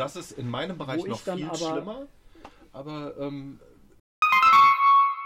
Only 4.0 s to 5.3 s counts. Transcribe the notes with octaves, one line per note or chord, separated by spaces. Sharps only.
D#6
C6
E6
C#6